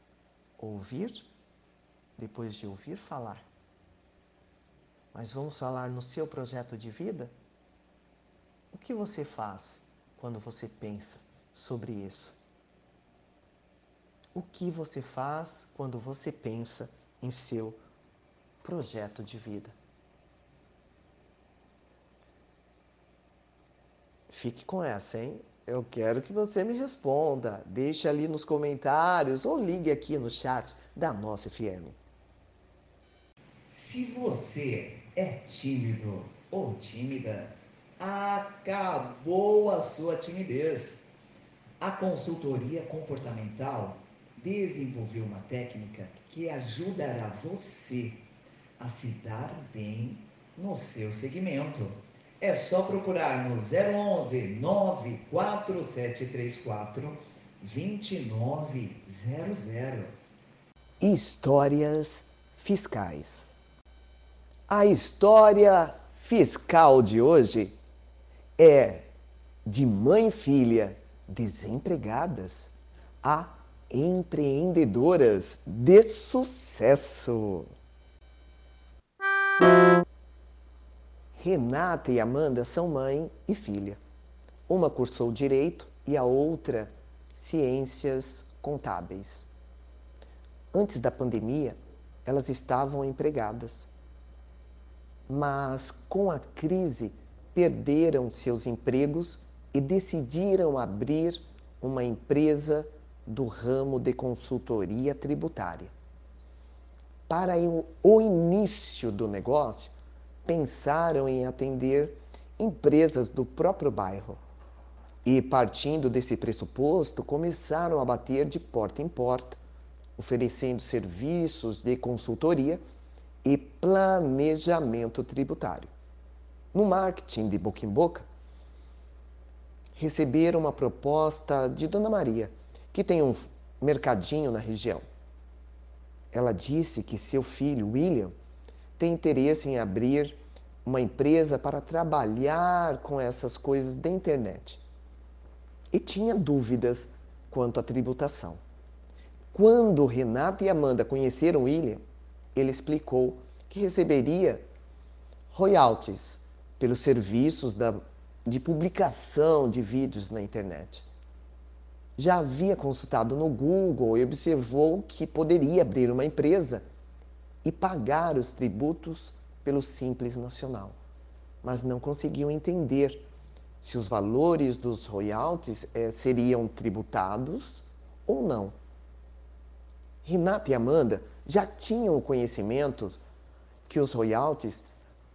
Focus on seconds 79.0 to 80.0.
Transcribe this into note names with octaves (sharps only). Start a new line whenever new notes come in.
G4
F3 E4 F#4 D#5 E5